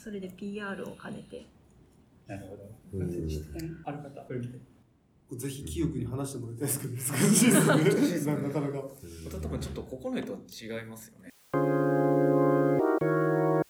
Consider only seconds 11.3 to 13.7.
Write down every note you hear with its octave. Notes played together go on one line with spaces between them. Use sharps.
D3 C#4 F4 G#4 C5
D#4 E4 F#4 G4 A#4
D#3 E4 F#4 A#4 C#5